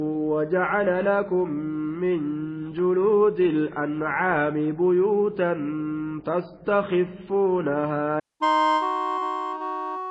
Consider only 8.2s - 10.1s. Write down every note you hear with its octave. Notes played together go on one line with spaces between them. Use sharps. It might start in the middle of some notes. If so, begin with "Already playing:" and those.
D#4 C6
F#4
D#4
F#4